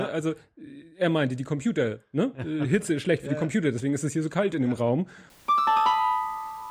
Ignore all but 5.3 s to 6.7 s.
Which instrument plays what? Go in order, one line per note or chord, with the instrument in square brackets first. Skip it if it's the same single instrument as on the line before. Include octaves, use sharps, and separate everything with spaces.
[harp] D6
E6
A5
D#6
B5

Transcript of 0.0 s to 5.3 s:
ne, also äh, er meinte die Computer, ne, äh, Hitze ist schlecht für die Computer, deswegen ist es hier so kalt in dem Raum.